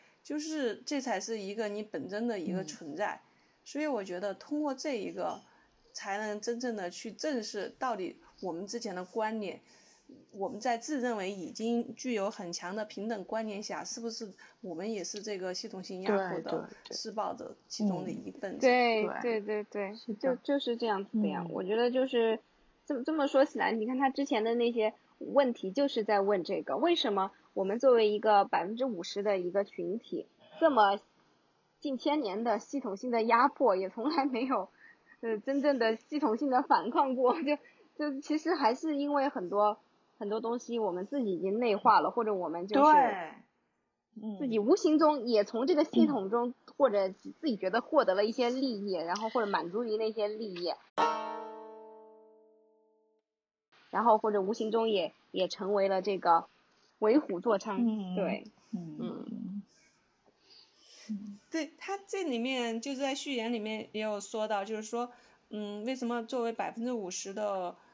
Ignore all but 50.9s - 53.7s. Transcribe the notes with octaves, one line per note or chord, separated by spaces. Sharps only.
A3 D#4 A4 A#4